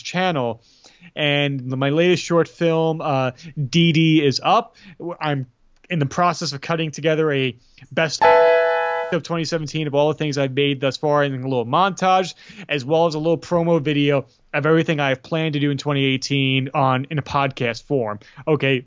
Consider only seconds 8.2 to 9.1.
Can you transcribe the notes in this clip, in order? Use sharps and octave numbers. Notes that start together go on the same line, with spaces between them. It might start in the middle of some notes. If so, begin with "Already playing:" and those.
B4 E5 G#5 A5